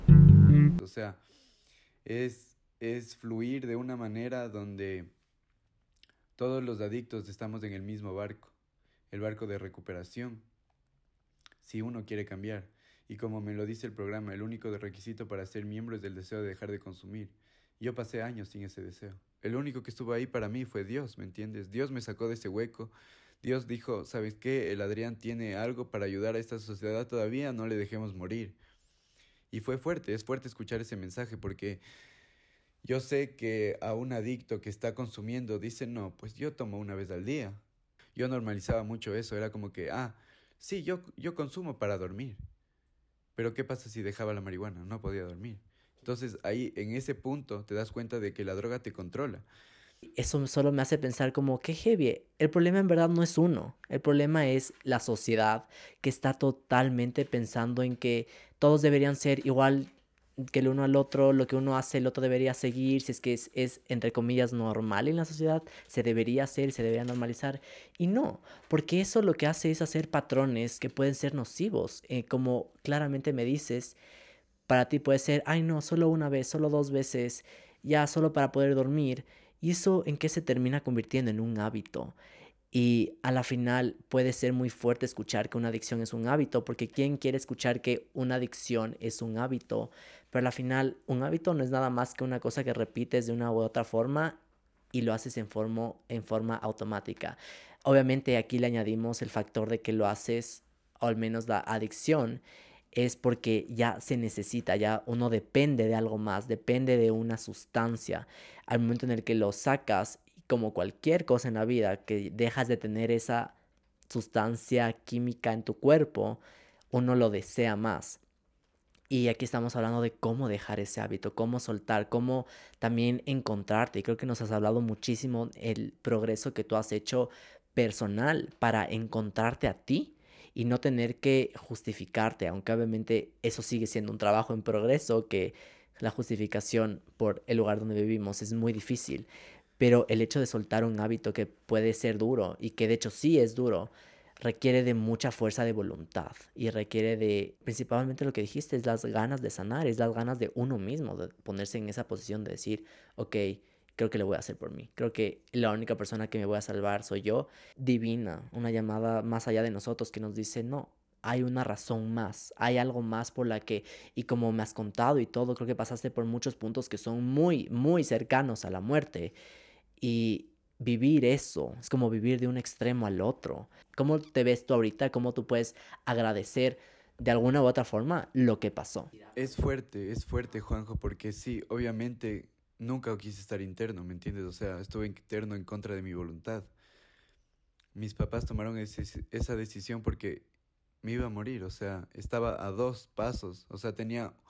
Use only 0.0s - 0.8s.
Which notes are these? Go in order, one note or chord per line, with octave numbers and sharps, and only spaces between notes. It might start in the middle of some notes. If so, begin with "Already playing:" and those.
G1 D3 F3
G2
D3